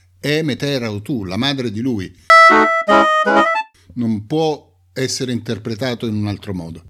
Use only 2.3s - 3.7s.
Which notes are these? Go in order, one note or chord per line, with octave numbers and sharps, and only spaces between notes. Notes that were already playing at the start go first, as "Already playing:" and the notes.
Already playing: E5
A3 D#4 F#4
G#3 C#4 E4 D#5
G#3 C#4 E4 B4
D#5
E5
A5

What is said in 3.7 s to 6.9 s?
non può essere interpretato in un altro modo.